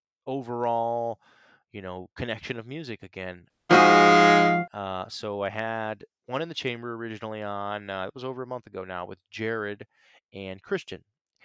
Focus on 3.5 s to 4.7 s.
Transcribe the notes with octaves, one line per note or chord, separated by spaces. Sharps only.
G#2 F3 G#3 F#4 G#4 F5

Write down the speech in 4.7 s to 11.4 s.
Uh, so I had one in the chamber originally on. Uh, it was over a month ago now with Jared and Christian,